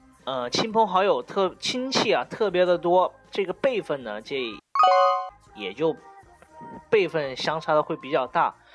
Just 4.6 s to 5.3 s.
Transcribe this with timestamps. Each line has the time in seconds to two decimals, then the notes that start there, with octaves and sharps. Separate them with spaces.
4.75 C#6
4.79 D#6
4.83 F#5
4.87 C#5
4.91 C6